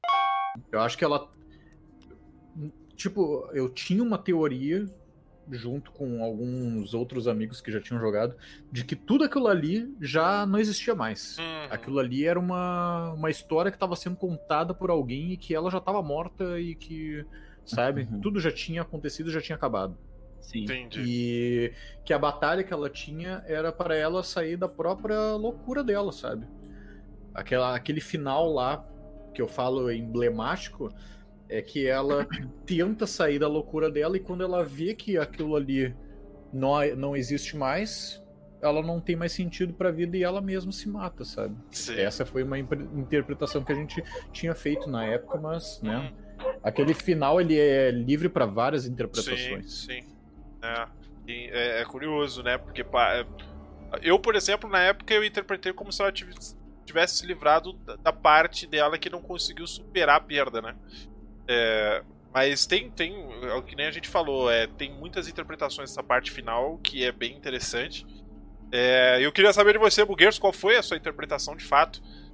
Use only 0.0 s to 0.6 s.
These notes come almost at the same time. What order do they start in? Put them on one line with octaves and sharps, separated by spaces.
F5 C#6 G5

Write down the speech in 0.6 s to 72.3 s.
Eu acho que ela. Tipo, eu tinha uma teoria junto com alguns outros amigos que já tinham jogado, de que tudo aquilo ali já não existia mais. Uhum. Aquilo ali era uma, uma história que estava sendo contada por alguém e que ela já estava morta e que, sabe, uhum. tudo já tinha acontecido, já tinha acabado. Sim. Entendi. E que a batalha que ela tinha era para ela sair da própria loucura dela, sabe? Aquela, aquele final lá que eu falo emblemático é que ela tenta sair da loucura dela e quando ela vê que aquilo ali não, não existe mais, ela não tem mais sentido para a vida e ela mesma se mata, sabe? Sim. Essa foi uma interpretação que a gente tinha feito na época, mas, né? Hum. Aquele final ele é livre para várias interpretações. Sim, sim. É, é, é, curioso, né? Porque é, eu, por exemplo, na época eu interpretei como se ela tivesse se livrado da parte dela que não conseguiu superar a perda, né? É, mas tem, tem, é o que nem a gente falou, é, tem muitas interpretações dessa parte final que é bem interessante. É, eu queria saber de você, Bugueiros, qual foi a sua interpretação de fato,